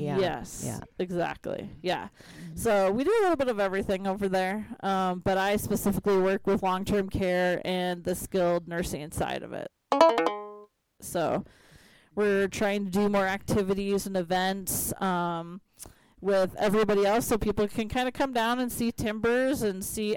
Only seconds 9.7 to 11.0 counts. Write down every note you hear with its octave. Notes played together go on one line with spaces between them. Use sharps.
C#4
E4
A#3
E3
G#3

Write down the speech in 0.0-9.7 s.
Yeah. Yes. Yeah. Exactly. Yeah. So we do a little bit of everything over there, um, but I specifically work with long-term care and the skilled nursing side of it.